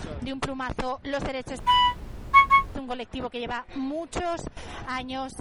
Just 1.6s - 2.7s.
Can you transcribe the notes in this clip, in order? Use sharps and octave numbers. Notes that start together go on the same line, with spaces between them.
B5
C#6
C#6